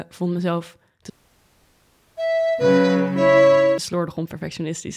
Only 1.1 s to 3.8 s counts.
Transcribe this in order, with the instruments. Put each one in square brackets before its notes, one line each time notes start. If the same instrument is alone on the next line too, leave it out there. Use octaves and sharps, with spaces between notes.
[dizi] E5
[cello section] C#3 F#3 [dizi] B4
[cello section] E4 [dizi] C#5